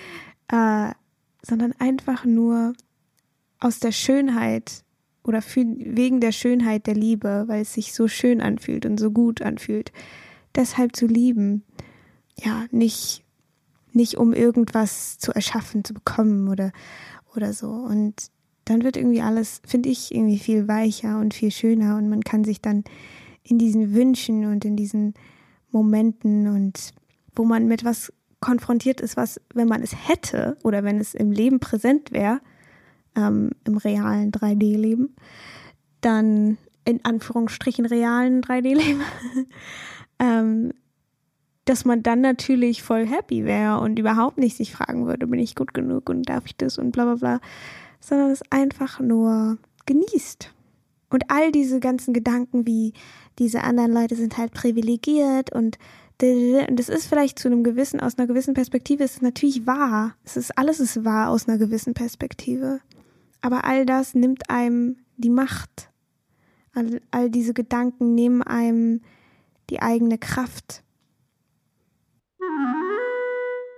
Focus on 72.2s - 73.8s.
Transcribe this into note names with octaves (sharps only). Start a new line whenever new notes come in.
F#4
D#4
C#4
B3
D#4
F#4
G#4
B4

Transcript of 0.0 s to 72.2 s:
äh, sondern einfach nur aus der Schönheit oder für, wegen der Schönheit der Liebe, weil es sich so schön anfühlt und so gut anfühlt, deshalb zu lieben. Ja, nicht, nicht um irgendwas zu erschaffen, zu bekommen oder, oder so. Und dann wird irgendwie alles, finde ich, irgendwie viel weicher und viel schöner und man kann sich dann in diesen Wünschen und in diesen Momenten und wo man mit was konfrontiert ist, was, wenn man es hätte oder wenn es im Leben präsent wäre, ähm, im realen 3D-Leben, dann in Anführungsstrichen realen 3D-Leben, ähm, dass man dann natürlich voll happy wäre und überhaupt nicht sich fragen würde, bin ich gut genug und darf ich das und bla bla bla, sondern es einfach nur genießt. Und all diese ganzen Gedanken wie, diese anderen Leute sind halt privilegiert und und das ist vielleicht zu einem gewissen, aus einer gewissen Perspektive ist es natürlich wahr. Es ist, alles ist wahr aus einer gewissen Perspektive. Aber all das nimmt einem die Macht. All, all diese Gedanken nehmen einem die eigene Kraft.